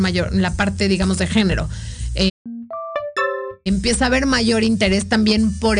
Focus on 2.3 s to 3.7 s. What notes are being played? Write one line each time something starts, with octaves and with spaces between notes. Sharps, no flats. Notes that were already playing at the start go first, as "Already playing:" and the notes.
A#3
E5 D6
D5
G4 C5 C#5 C6 E6 A6